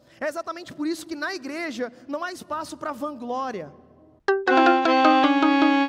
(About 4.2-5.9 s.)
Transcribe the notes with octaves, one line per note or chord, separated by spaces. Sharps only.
G4
C4 F#4
E4
F4
C4 E4
D#4
C#4 D4
D#4
D#4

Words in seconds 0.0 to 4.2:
É exatamente por isso que na igreja não há espaço para vanglória,